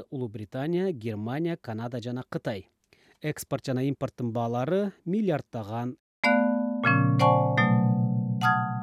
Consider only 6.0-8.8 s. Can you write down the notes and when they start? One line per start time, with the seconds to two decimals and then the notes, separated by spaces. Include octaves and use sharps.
6.24 A3 B3 D5 F5 F#6
6.84 A#2 C#3 F3 C#4
7.20 C5 D5 F#5 G#5 A5 C#6
7.57 B2 F#3 A3
8.41 F#5 A5 D#6 F6 G#6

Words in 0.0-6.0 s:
улуу британия германия канада жана кытай экспорт жана импорттун баалары миллиарддаган